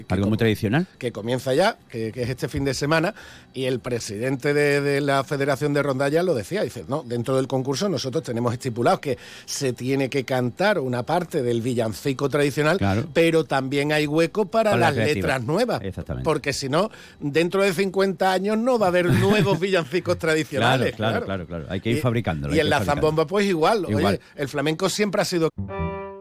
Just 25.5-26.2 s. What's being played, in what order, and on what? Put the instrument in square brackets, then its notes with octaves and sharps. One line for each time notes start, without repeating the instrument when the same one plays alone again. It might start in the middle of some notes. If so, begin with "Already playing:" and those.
[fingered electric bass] G2
[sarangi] G3
[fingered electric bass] E2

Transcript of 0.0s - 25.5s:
que algo muy tradicional. que comienza ya, que, es este fin de semana, y el presidente de, de la Federación de Rondalla lo decía, dice, no, dentro del concurso nosotros tenemos estipulado que se tiene que cantar una parte del villancico tradicional, Claro. pero también hay hueco para, Para la las letras nuevas, Exactamente. porque si no, dentro de 50 años no va a haber nuevos villancicos tradicionales. Claro, claro, claro, claro. Hay que ir fabricándolo, Y en la zambomba, pues igual. Oye, Igual. Mm. el flamenco siempre ha sido